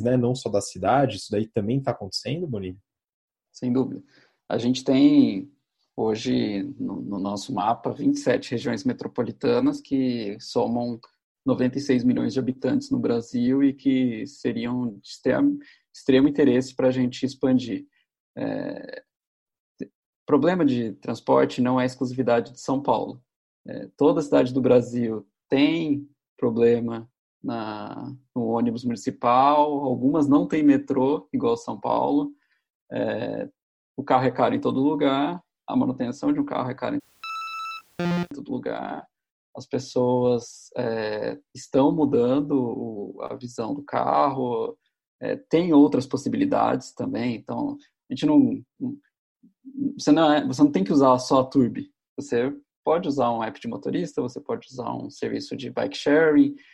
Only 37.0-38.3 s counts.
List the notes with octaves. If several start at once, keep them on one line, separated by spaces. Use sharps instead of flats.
E6
F3